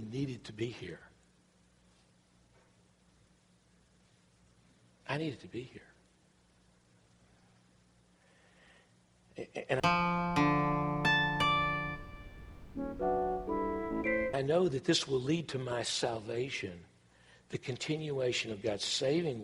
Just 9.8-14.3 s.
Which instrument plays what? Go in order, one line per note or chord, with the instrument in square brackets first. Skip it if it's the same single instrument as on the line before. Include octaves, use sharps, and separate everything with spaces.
[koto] F3
D3
A5
D5
[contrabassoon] D#1 [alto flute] C#4
[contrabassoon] F#3 [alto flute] D4 [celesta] B4 E5 F#5
[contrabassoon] G2 [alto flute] E4 [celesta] A4 B5
[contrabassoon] A1
[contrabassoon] A2 [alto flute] C5 [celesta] B6 C7 D7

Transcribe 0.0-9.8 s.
needed to be here. I needed to be here. And